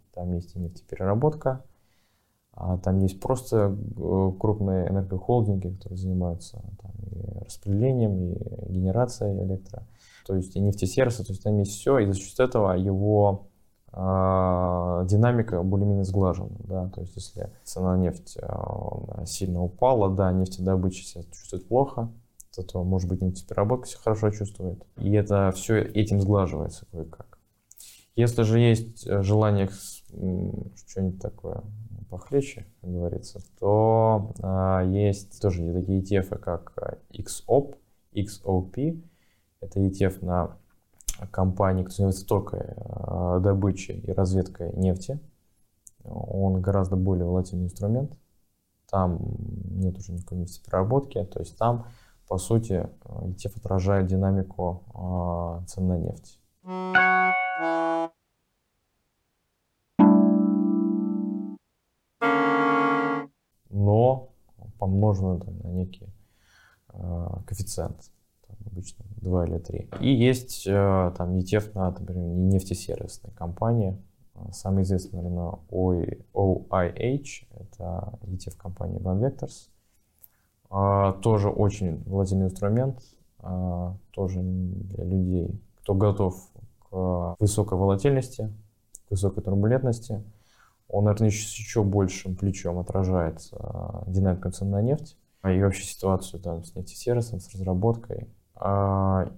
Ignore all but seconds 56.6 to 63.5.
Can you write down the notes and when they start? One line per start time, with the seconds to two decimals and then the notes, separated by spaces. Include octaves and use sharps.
56.66 F#3
56.95 C#5 F#5
57.57 E3
59.99 G3 A3 D4 E4
62.23 D3 D#3 A#3 C#4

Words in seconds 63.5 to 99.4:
Но помноженную там, на некий коэффициент там, обычно 2 или 3. И есть э, там ETF на, например, нефтесервисные компании. А, самый известный, наверное, OIH, это ETF компании Van Vectors. А, тоже очень волатильный инструмент, тоже для людей, кто готов к высокой волатильности, к высокой турбулентности. Он, наверное, еще, большим плечом отражает динамику цен на нефть и вообще ситуацию там с нефтесервисом, с разработкой. А,